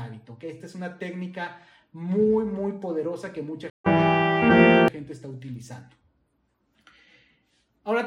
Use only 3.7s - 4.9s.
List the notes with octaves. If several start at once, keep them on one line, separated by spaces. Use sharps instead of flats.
E3 G3 G4
A#3
F3 A3 G4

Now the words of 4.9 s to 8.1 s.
gente está utilizando. Ahora